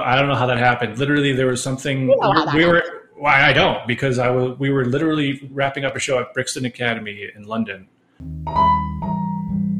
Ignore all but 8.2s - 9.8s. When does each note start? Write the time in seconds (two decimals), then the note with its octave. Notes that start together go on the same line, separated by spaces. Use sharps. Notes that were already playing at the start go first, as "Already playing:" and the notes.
Already playing: D#2 D#3 C4
8.47 A#5
8.55 D#2 D#3 G3 C4 B5
9.02 G#2 E3 G3 A#5
9.48 G#2 E3 G3